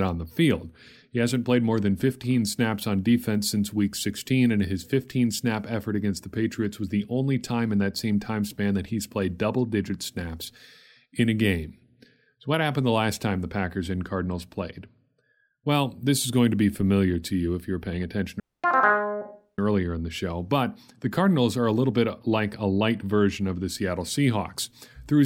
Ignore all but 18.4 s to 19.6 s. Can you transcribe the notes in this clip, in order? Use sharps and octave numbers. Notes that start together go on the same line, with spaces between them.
F4
C4
G#3